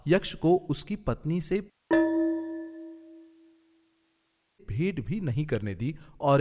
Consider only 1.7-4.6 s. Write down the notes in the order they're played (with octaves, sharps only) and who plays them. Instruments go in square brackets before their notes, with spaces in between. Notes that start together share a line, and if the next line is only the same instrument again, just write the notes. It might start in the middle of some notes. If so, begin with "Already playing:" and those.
[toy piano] E4 D#5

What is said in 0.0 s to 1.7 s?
यक्ष को उसकी पत्नी से